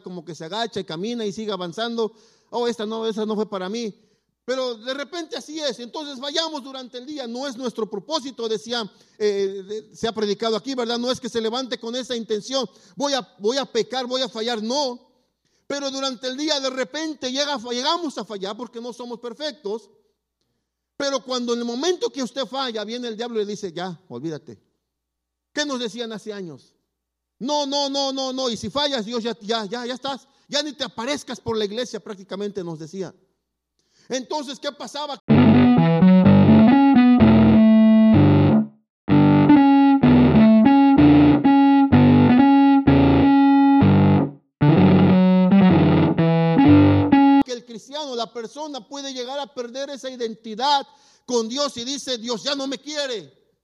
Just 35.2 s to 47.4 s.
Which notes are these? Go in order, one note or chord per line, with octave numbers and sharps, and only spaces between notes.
G2 D3 A3 B3
A3
B3
E3
F#3
G2 D3 G3
A3
B3
C#4
B3
E2 B2 A3
G2 D3
G2 D3
D4
C#4
E2 D3 B3
A3
C#4
E2 C#3 D4
C#4
G2 D3 B3
B3
C#4
E2 C#3 C#4
G2 D3
D3
E3
G2 D3 F#3
G3
F#3
F#2 D3 E3
E3
C#4
G2 D3 D4
C#4